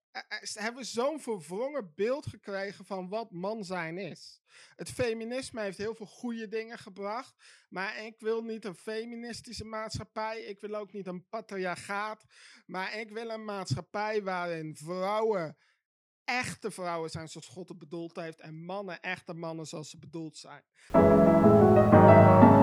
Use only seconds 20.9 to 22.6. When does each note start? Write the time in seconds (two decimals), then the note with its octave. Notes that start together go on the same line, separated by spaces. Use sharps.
20.94 F#2 E3 G#3 E4
21.10 E4
21.26 E4
21.43 A2 G#3 E4
21.60 F#4
21.76 D#5
21.92 G#2 D#3 F#3 D#5
22.08 E5
22.26 C#5
22.42 C#3 G#3 A5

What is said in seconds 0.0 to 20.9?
Hebben zo'n verwrongen beeld gekregen van wat man zijn is. Het feminisme heeft heel veel goede dingen gebracht. Maar ik wil niet een feministische maatschappij. Ik wil ook niet een patriarchaat. Maar ik wil een maatschappij waarin vrouwen echte vrouwen zijn zoals God het bedoeld heeft. En mannen echte mannen zoals ze bedoeld zijn.